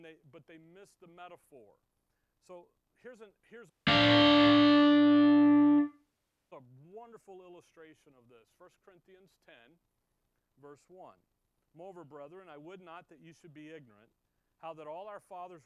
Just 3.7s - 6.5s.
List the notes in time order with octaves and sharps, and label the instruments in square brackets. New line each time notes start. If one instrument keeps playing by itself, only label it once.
[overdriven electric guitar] D4 F5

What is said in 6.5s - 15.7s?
a wonderful illustration of this 1 Corinthians 10, verse 1. Moreover, brethren, I would not that you should be ignorant how that all our fathers